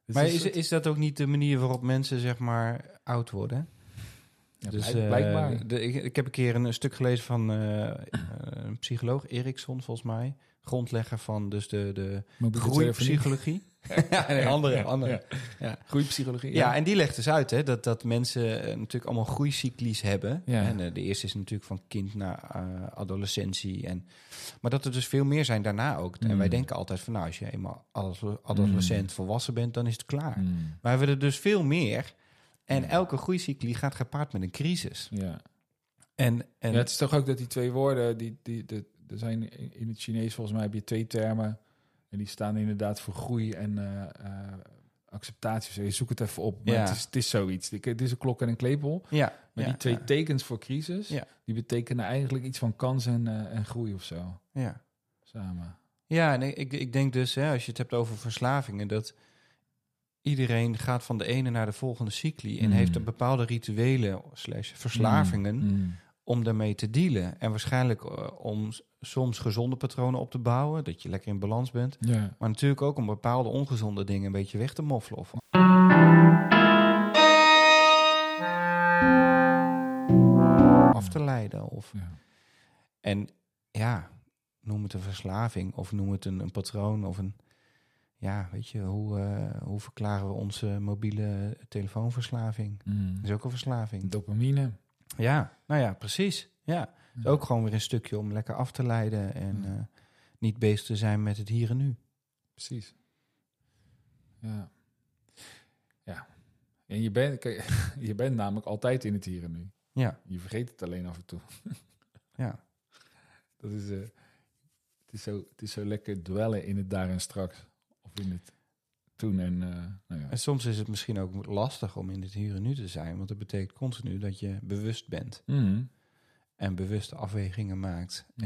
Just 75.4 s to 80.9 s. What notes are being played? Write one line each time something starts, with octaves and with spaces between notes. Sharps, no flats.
F#3
E3 F3 G3 D4
G#3 A#3 E4 F4
D#4 D#6
F3
C4
B2 F#3 E4
D2
B3 C#4 D4